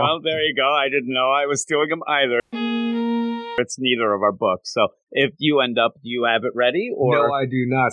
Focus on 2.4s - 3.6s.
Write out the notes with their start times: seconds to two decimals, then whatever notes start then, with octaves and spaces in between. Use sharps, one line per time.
2.53 A#3 G#4
2.93 A#4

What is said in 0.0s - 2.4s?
Oh, Well, there you go. I didn't know I was doing them either.